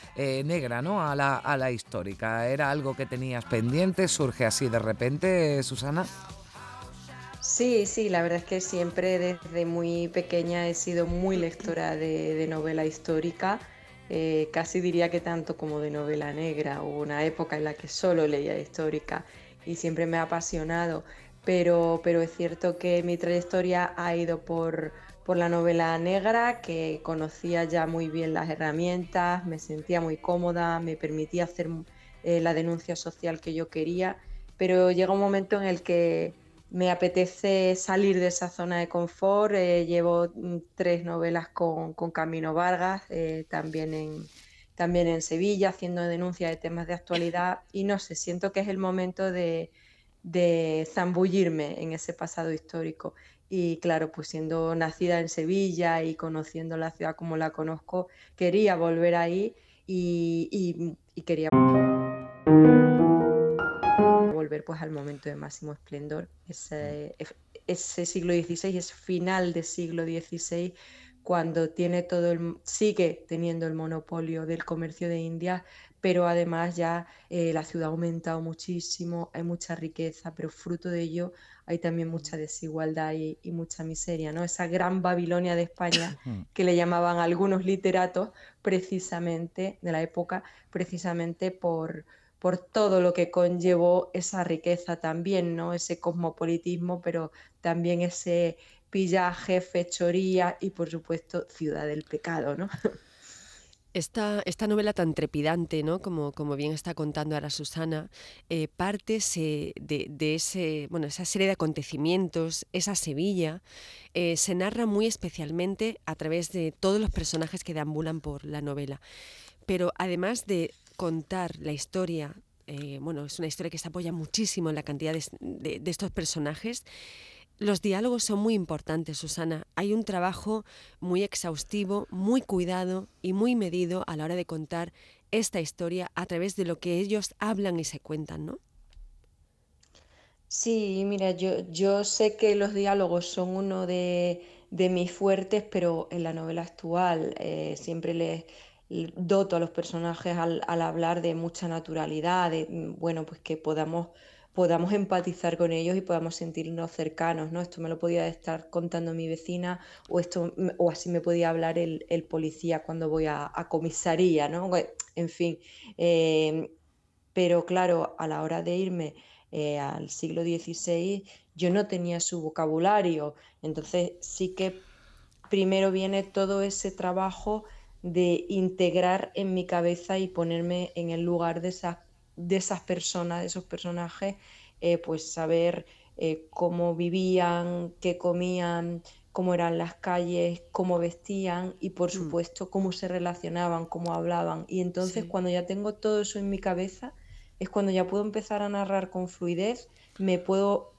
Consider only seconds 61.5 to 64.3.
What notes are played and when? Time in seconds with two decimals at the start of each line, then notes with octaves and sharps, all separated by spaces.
61.52 C3
61.74 D#5
62.47 D#3
62.65 B3
62.99 E3
63.20 A#4
63.59 F6
63.83 G#5
63.98 G#3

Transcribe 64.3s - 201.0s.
volver pues al momento de máximo esplendor. Ese, ese siglo XVI es final del siglo XVI cuando tiene todo el, sigue teniendo el monopolio del comercio de India, pero además ya eh, la ciudad ha aumentado muchísimo, hay mucha riqueza, pero fruto de ello hay también mucha desigualdad y, y mucha miseria, ¿no? Esa gran Babilonia de España que le llamaban algunos literatos precisamente de la época, precisamente por, por todo lo que conllevó esa riqueza también, ¿no? Ese cosmopolitismo, pero también ese pillaje, fechoría y por supuesto ciudad del pecado, ¿no? Esta, esta novela tan trepidante, ¿no? como, como bien está contando ahora Susana, eh, parte se- de, de ese, bueno, esa serie de acontecimientos, esa Sevilla, eh, se narra muy especialmente a través de todos los personajes que deambulan por la novela. Pero además de contar la historia, eh, bueno, es una historia que se apoya muchísimo en la cantidad de, estos personajes, los diálogos son muy importantes, Susana. Hay un trabajo muy exhaustivo, muy cuidado y muy medido a la hora de contar esta historia a través de lo que ellos hablan y se cuentan, ¿no? Sí, mira, yo, yo sé que los diálogos son uno de, mis fuertes, pero en la novela actual eh, siempre les doto a los personajes al, hablar de mucha naturalidad, mm, bueno, pues que podamos, podamos empatizar con ellos y podamos sentirnos cercanos, ¿no? Esto me lo podía estar contando mi vecina o, esto, m- o así me podía hablar el, policía cuando voy a, a comisaría, ¿no? En fin, eh, pero claro, a la hora de irme eh, al siglo XVI, yo no tenía su vocabulario. Entonces sí que primero viene todo ese trabajo de integrar en mi cabeza y ponerme en el lugar de esas, de esas personas, de esos personajes, eh, pues saber eh, cómo vivían, qué comían, cómo eran las calles, cómo vestían y por supuesto cómo se relacionaban, cómo hablaban. Y entonces Sí. cuando ya tengo todo eso en mi cabeza, es cuando ya puedo empezar a narrar con fluidez, me puedo,